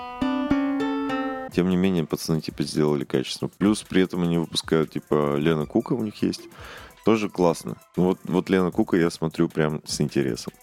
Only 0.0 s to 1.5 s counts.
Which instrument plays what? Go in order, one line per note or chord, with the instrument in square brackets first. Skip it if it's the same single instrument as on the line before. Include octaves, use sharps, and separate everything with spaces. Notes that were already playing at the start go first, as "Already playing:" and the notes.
Already playing: [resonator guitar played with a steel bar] B3
[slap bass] C4 [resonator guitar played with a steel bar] D4
[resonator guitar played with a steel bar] C4 [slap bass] C#4
[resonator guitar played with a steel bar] A4
C4